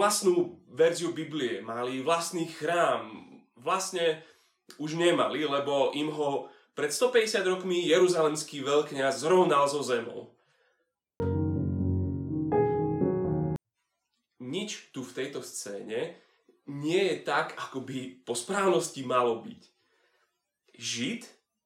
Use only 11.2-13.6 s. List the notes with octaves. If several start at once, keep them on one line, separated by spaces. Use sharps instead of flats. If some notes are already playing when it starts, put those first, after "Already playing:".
Already playing: F#1 A#4
D#3
F#1
F#2
F#1
D#3
E1 G#4
D#3
F#3
D#2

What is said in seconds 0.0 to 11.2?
vlastnú verziu Biblie, mali vlastný chrám, vlastne už nemali, lebo im ho pred 150 rokmi jeruzalemský veľkňaz zrovnal zo zemou.